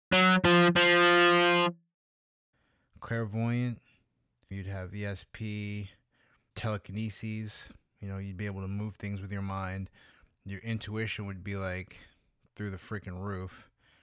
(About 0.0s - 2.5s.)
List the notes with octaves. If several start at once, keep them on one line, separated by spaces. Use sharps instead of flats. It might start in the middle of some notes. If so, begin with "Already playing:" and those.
F#3
F3
F3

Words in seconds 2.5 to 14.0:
clairvoyant, you'd have ESP, telekinesis, you know, you'd be able to move things with your mind. Your intuition would be like through the freaking roof.